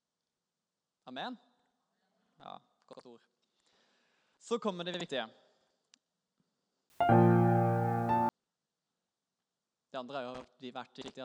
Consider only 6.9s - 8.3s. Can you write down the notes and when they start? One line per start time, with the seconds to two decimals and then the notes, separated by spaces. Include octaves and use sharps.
7.00 F5
7.09 A#2 F3 G5
8.09 A5